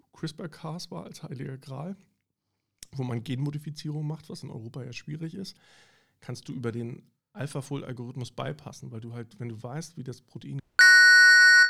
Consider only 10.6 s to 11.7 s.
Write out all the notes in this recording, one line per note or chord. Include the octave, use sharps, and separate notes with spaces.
F#6 A#6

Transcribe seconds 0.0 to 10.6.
CRISPR-Cas war als heiliger Gral, wo man Genmodifizierung macht, was in Europa ja schwierig ist, kannst du über den AlphaFold-Algorithmus beipassen, weil du halt, wenn du weißt, wie das Protein